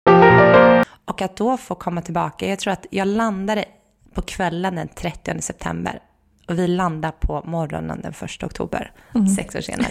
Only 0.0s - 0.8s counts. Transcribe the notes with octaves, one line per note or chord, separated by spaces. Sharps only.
F3 G4
A#4
A#2
D5
A#3 C5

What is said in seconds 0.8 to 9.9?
Och att då få komma tillbaka, jag tror att jag landade på kvällen den 30 september. Och vi landar på morgonen den 1 oktober, mm. sex år senare.